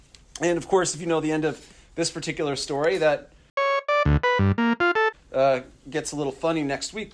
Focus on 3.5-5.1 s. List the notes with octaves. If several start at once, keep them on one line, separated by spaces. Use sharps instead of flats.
C#5
D5
D2
B4
G2
A#3
F4
A4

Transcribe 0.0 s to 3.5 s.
And of course, if you know the end of this particular story, that